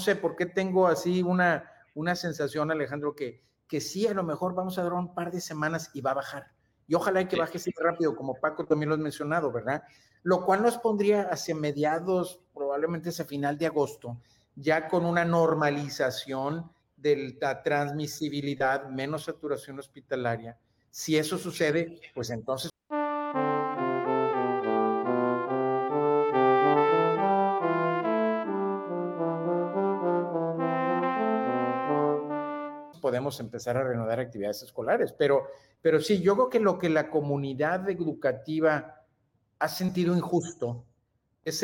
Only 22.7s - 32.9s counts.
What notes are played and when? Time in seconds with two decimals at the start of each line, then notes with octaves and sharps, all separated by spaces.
22.92 D4
23.34 D3 C4
23.77 C3 F4
24.05 C3 A4
24.34 B2 G4
24.62 A2 G4
25.05 B2 F4
25.47 C3 G4
25.90 D3 A4
26.33 C3 G4
26.62 D3
26.76 A4
26.90 E3
27.17 G3 G4
27.60 E3 F4
28.03 A3 E4
28.45 G3 D4
28.88 F3
29.17 E3
29.46 F3
29.74 G3
30.02 F3
30.31 E3
30.59 E3 C4
30.87 F3
31.01 C4
31.16 A3
31.44 B2
31.86 D3
32.29 D4